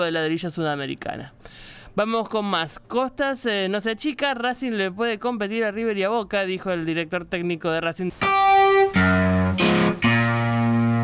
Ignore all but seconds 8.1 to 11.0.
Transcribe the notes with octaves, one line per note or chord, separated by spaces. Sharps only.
G4
F#2
F3 G#3
A#2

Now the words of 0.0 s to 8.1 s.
de ladrillo sudamericana. Vamos con más. Costas eh, no se achica, Racing le puede competir a River y a Boca, dijo el director técnico de Racing